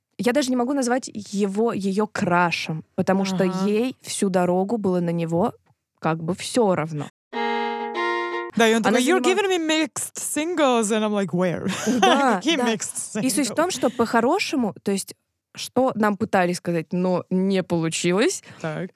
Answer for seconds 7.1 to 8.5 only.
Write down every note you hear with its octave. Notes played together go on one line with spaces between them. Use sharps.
A#3 G#4
F4 A#4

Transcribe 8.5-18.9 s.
Да, и он такой, you're занима- giving me mixed singles, and I'm like, where? Да, Какие да. mixed singles? И суть в том, что по-хорошему, то есть что нам пытались сказать, но не получилось, Так.